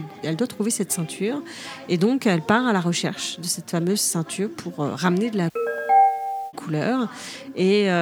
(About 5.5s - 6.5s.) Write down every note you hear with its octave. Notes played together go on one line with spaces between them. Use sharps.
A#4
D5
D5
G5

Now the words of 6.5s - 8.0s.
couleur. Et